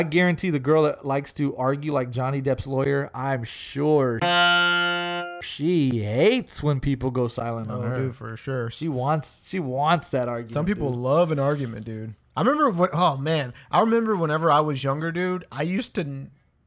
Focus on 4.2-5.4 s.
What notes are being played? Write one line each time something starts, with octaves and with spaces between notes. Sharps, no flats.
F3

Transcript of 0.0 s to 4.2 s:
guarantee the girl that likes to argue like Johnny Depp's lawyer, I'm sure